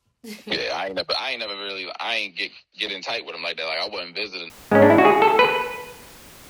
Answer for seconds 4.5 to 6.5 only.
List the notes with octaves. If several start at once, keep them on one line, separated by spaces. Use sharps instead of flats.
G#2 G#3 B3 C#4
D4
E4
F#4
G#4
A4
B4